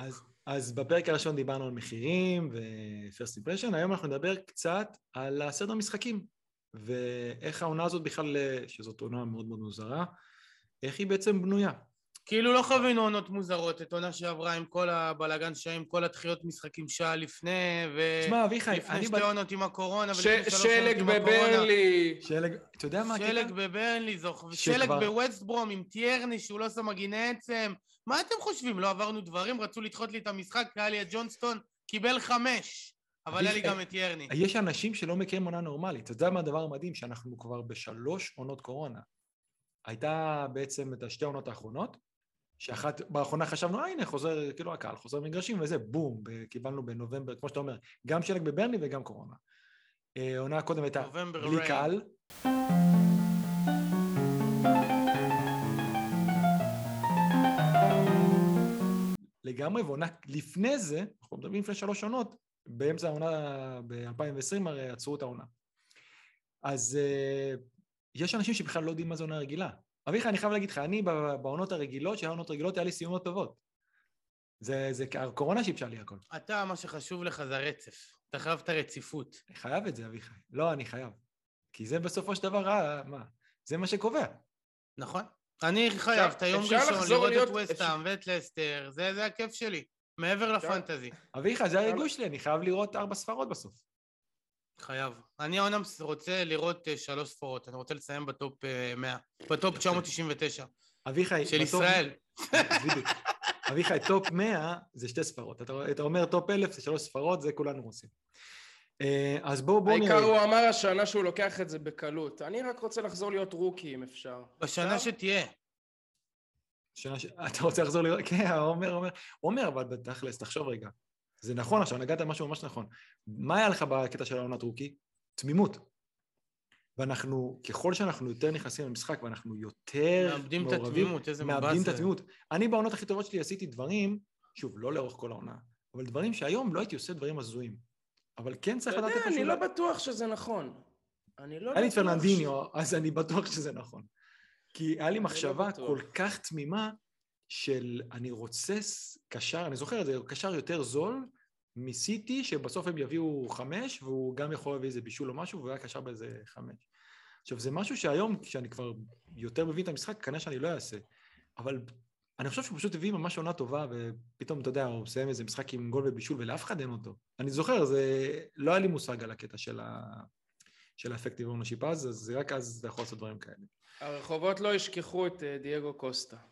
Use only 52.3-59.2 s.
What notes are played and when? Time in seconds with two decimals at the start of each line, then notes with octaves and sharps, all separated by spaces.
52.45 C4 G5
52.69 F3
52.93 A3
53.18 F3
53.43 F3
53.67 D4 F#5
53.92 F#3
54.16 C#3
54.40 A3
54.64 C4 F5
54.75 A5
54.82 G#5
54.89 C4 G5
55.07 G5
55.14 C#3 G#5
55.30 A5
55.38 C#3
55.47 G#5
55.62 A2
55.79 G#5
55.88 A2
55.95 G5
56.12 F3
56.28 F#5
56.35 F3
56.43 F5
56.60 A#2 E5
56.85 A#2
57.03 A#5
57.10 F3
57.17 A5
57.31 C4 G#5
57.44 G5
57.58 D#3 F#5
57.74 F5
57.82 G3
57.90 E5
58.07 F3 D#5
58.31 F3
58.56 A#3
58.80 F#3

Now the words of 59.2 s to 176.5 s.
לגמרי, ועונה לפני זה, אנחנו מדברים לפני שלוש עונות, באמצע העונה ב-2020 הרי עצרו את העונה. אז אה, יש אנשים שבכלל לא יודעים מה זה עונה רגילה. אביחי, אני חייב להגיד לך, אני בעונות הרגילות, שהיו עונות רגילות, היה לי סיומות טובות. זה, זה הקורונה שיבשה לי הכל. אתה, מה שחשוב לך זה הרצף. אתה חייב את הרציפות. אני חייב את זה, אביחי. לא, אני חייב. כי זה בסופו של דבר, אה, מה? זה מה שקובע. נכון? אני חייב את היום ראשון לראות את להיות- ווסטהאם ואת לסטר, זה זה הכיף שלי. מעבר לפנטזי. אביחי, זה הריגוש שלי, אני חייב לראות ארבע ספרות בסוף. חייב. אני העונה רוצה לראות אה, שלוש ספורות, אני רוצה לסיים בטופ אה, 100. בטופ 999. אביחי, של בטופ- ישראל. אביחי, טופ 100 זה שתי ספרות. אתה, אתה אומר טופ 1000 זה שלוש ספרות, זה כולנו רוצים. אה, אז בואו בואו נראה. העיקר הוא אמר השנה שהוא לוקח את זה בקלות. אני רק רוצה לחזור להיות רוקי אם אפשר. בשנה אפשר? שתהיה. שנה ש... אתה רוצה לחזור לראות? כן, עומר אומר, עומר, אבל בתכלס, תחשוב רגע. זה נכון, עכשיו נגעת במשהו ממש נכון. מה היה לך בקטע של העונת רוקי? תמימות. ואנחנו, ככל שאנחנו יותר נכנסים למשחק ואנחנו יותר מאבדים את מעורבים, התמימות, איזה מאבדים מבאס את זה. התמימות. אני בעונות הכי טובות שלי עשיתי דברים, שוב, לא לאורך כל העונה, אבל דברים שהיום לא הייתי עושה דברים הזויים. אבל כן צריך אתה לדעת יודע, איפה אני שהוא... לא בטוח שזה נכון. אני לא היה לי את בטוח פרננדיניו, אז אני בטוח שזה נכון. כי היה לי מחשבה בטוח. כל כך תמימה של אני רוצה קשר, אני זוכר את זה, קשר יותר זול מסיטי, שבסוף הם יביאו חמש, והוא גם יכול להביא איזה בישול או משהו, והוא היה קשר באיזה חמש. עכשיו, זה משהו שהיום, כשאני כבר יותר מבין את המשחק, כנראה שאני לא אעשה. אבל אני חושב שהוא פשוט הביא ממש עונה טובה, ופתאום, אתה יודע, הוא מסיים איזה משחק עם גול ובישול, ולאף אחד אין אותו. אני זוכר, זה... לא היה לי מושג על הקטע של ה... של האפקטיב אונושיפ אז, אז רק אז אתה יכול לעשות דברים כאלה. הרחובות לא ישכחו את אה, דייגו קוסטה.